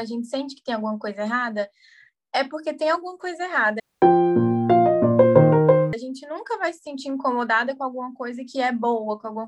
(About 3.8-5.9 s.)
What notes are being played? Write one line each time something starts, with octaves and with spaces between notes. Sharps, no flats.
F3 G5
A#2
F3 F5
D#5
A#2 D5
C5
D#3 C5
A#4
C5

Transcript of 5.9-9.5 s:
A gente nunca vai se sentir incomodada com alguma coisa que é boa, com alguma